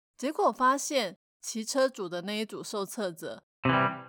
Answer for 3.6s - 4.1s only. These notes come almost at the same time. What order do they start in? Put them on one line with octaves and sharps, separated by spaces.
C3 E3 G3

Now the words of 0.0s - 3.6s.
结果发现，骑车组的那一组受测者。